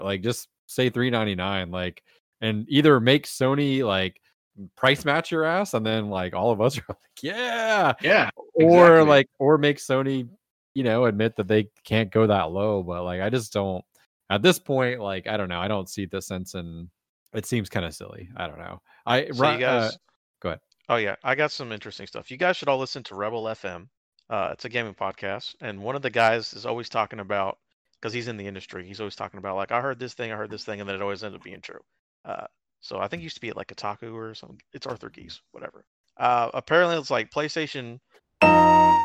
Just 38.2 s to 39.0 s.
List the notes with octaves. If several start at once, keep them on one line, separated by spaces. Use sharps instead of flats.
F2 D#4 A#5 E7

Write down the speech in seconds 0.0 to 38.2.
Like just say 399 like and either make sony like price match your ass and then like all of us are like yeah. Yeah or like or make sony you know admit that they can't go that low but like i just don't at this point like i don't know i don't see the sense and it seems kind of silly i don't know. I so you guys uh, go ahead. Oh yeah i got some interesting stuff. You guys should all listen to rebel fm uh, it's a gaming podcast and one of the guys is always talking about because he's in the industry he's always talking about like i heard this thing i heard this thing and then it always ends up being true. Uh, so I think used to be at like Kotaku or something. It's Arthur Gies, whatever. Uh, apparently, it's like PlayStation